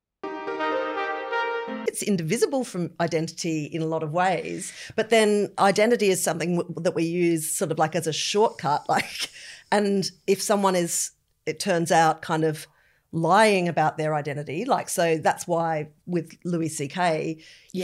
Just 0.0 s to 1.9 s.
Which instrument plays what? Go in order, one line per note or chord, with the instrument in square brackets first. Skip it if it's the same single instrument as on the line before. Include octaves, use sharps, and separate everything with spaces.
[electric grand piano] D#4 G4
G4 A#4
[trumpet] D#4
[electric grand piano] A4 C5
[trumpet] G4
A#4
[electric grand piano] A3 C4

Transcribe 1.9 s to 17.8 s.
it's indivisible from identity in a lot of ways but then identity is something w- that we use sort of like as a shortcut like and if someone is it turns out kind of lying about their identity. Like, so that's why with Louis C.K., you